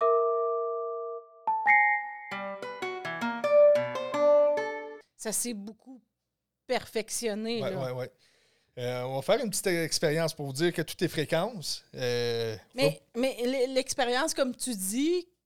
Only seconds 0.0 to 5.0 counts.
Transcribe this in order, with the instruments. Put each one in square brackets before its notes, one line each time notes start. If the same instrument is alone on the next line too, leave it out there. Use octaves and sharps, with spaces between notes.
[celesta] A#4 E5 D6
A5
G#5 A#6 C7 C#7
[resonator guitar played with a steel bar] G3
B4
F#4
E3
A#3
D5
B2
C5
D4
A4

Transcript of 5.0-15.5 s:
ça s'est beaucoup perfectionné. Oui, oui, oui. on va faire une petite expérience pour vous dire que tout est fréquence. Euh, mais, mais l'expérience, comme tu dis,